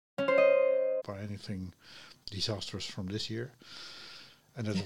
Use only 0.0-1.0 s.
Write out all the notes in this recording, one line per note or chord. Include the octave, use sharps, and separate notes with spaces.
C#4
C5
D#5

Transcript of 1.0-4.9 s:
by anything disastrous from this year, and that it